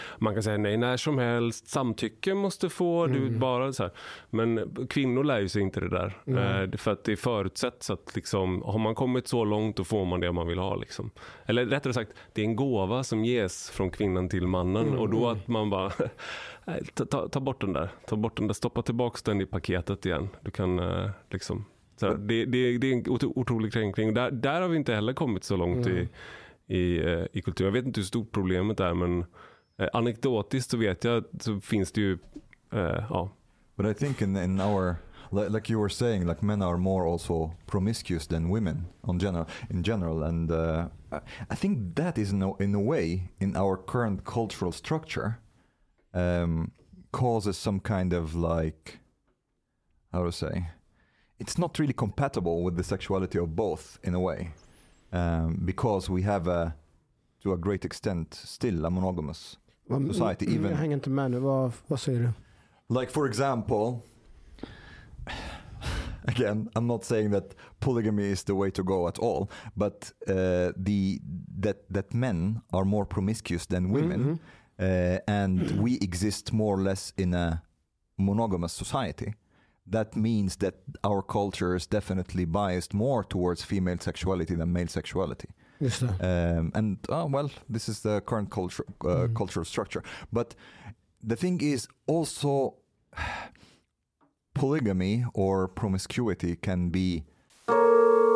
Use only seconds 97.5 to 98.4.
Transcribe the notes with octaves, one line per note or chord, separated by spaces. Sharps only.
A#3 A4 C#5